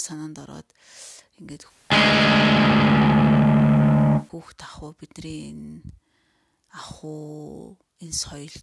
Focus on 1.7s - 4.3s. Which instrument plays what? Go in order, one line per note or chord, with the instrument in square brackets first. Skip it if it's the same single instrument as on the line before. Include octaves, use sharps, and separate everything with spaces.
[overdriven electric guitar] D2 G#3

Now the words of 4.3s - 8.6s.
хүүхд ах уу бидний энэ ах уу энэ соёл